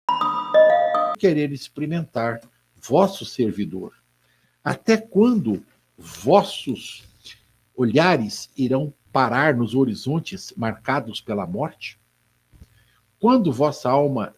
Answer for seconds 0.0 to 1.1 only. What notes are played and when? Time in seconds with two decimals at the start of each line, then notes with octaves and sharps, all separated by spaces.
0.09 B5
0.21 D#6
0.54 D#5
0.70 F5
0.95 D#6